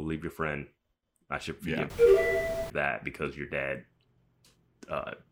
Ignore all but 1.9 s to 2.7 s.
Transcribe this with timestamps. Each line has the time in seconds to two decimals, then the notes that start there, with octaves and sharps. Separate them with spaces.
1.98 A#4
2.07 G4
2.15 E5